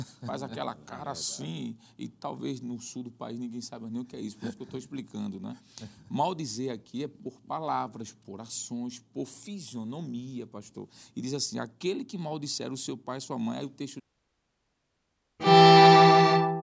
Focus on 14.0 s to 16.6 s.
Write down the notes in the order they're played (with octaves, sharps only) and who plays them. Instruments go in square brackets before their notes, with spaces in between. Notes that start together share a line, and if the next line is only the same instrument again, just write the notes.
[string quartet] E3 G4 A5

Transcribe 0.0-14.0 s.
Faz aquela cara assim, e talvez no sul do país ninguém saiba nem o que é isso, por isso que eu estou explicando. Né? Maldizer aqui é por palavras, por ações, por fisionomia, pastor. E diz assim: aquele que maldisser o seu pai e sua mãe, aí o texto